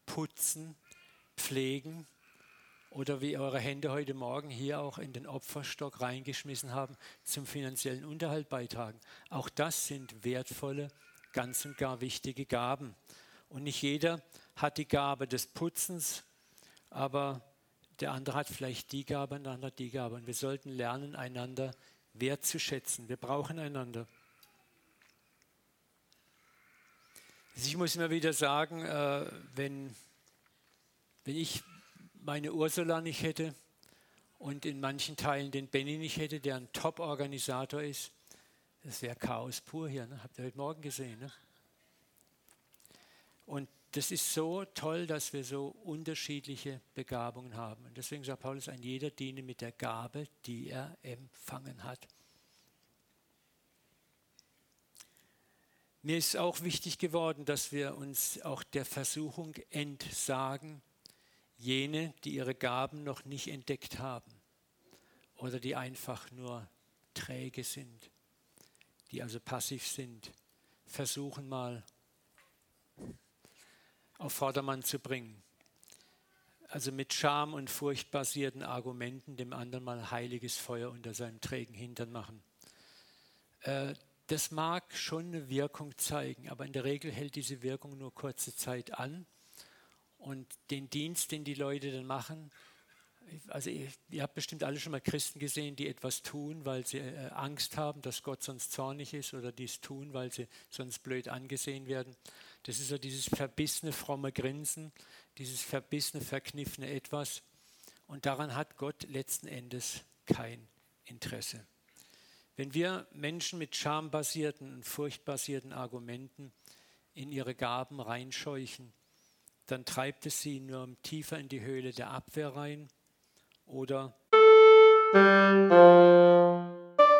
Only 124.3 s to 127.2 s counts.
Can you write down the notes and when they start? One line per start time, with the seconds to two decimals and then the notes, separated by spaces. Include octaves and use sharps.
124.33 A4
125.14 G3
125.71 F3
126.99 D5